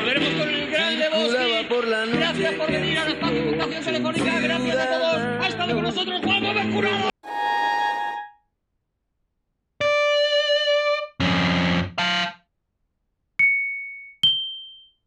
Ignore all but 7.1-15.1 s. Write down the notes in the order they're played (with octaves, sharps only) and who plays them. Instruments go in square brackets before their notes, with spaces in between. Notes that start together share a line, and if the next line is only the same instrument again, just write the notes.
[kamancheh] G#5 A#5
[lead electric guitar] D5
F2 C#4
F5 A5
[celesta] C#7
G7